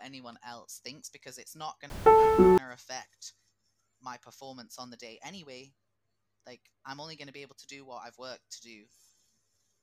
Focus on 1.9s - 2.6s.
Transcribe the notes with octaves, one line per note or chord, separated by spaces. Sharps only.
A4
F#3